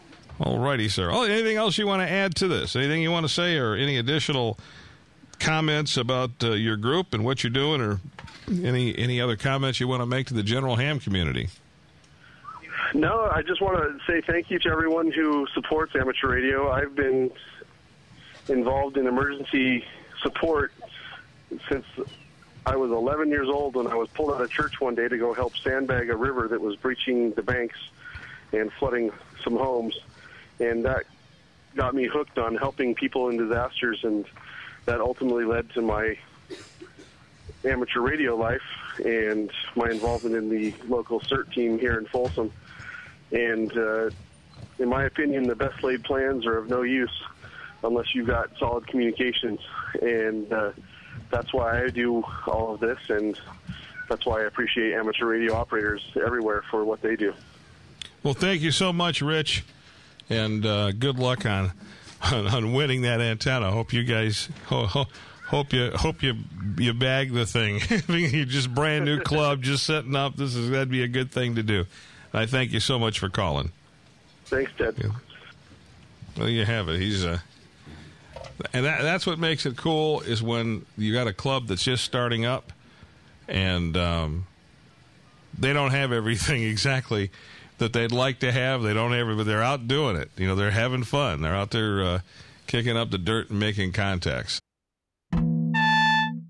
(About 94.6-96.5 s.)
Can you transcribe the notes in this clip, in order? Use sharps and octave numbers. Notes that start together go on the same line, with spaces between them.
E3 A#3
A5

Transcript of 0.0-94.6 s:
All righty, sir. Oh, anything else you want to add to this? Anything you want to say, or any additional comments about uh, your group and what you're doing, or any any other comments you want to make to the general ham community? No, I just want to say thank you to everyone who supports amateur radio. I've been involved in emergency support since I was 11 years old when I was pulled out of church one day to go help sandbag a river that was breaching the banks and flooding some homes. And that got me hooked on helping people in disasters, and that ultimately led to my amateur radio life and my involvement in the local CERT team here in Folsom. And uh, in my opinion, the best laid plans are of no use unless you've got solid communications. And uh, that's why I do all of this, and that's why I appreciate amateur radio operators everywhere for what they do. Well, thank you so much, Rich, and uh, good luck on, on on winning that antenna. Hope you guys ho, ho, hope you hope you you bag the thing. you just brand new club, just setting up. This is that'd be a good thing to do. I thank you so much for calling. Thanks, Ted. Yeah. Well, you have it. He's uh, and that, that's what makes it cool is when you got a club that's just starting up, and um, they don't have everything exactly that they'd like to have. They don't have it, but they're out doing it. You know, they're having fun. They're out there uh, kicking up the dirt and making contacts.